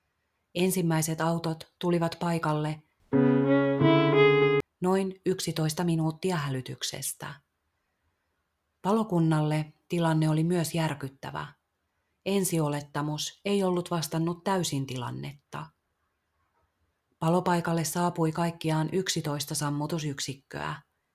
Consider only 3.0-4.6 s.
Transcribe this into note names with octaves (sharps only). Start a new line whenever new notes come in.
C#3 B3
C#4
D3 E4
G#4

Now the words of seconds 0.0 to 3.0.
Ensimmäiset autot tulivat paikalle